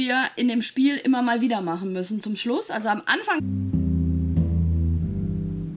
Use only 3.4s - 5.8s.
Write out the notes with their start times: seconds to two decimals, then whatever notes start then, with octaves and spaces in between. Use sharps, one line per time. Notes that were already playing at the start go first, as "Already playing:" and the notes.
Already playing: G2 G3 C4
3.73 E2 E3 G3 C4
4.36 E2 E3 A3
5.00 G1 G2 E3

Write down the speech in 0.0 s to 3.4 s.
wir in dem Spiel immer mal wieder machen müssen zum Schluss. Also am Anfang